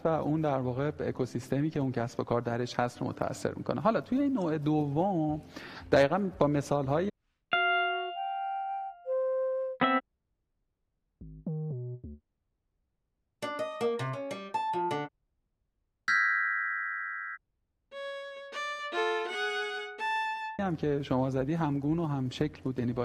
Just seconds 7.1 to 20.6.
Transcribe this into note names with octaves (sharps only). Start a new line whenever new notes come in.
F#4 F5
G5
C5
B3 C4 E5
G#1
D#3
B2
D2
D4
D#5
A#3
C3
C#4
G3
A5
F3
D3
E6 F6 G6 G#6 A#6 B6
C#5
D5
F4 A4
G#4 F#5
A5